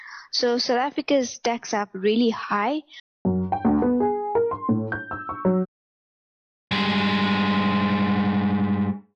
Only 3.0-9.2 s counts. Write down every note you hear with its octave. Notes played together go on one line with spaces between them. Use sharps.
F#2
G5
D2
B3
G#4
A#4
C6
A2
G6
E6
C#6
F#3
G2 G#3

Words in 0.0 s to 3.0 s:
So South Africa stacks up really high,